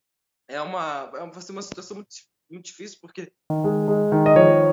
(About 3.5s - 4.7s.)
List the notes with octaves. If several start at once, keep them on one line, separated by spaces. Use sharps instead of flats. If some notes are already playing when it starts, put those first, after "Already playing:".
Already playing: D#3
G#3
G#3
D#3
D#5
F3 C#5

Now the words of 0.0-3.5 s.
é uma, é vai ser uma situação muito, muito difícil, porque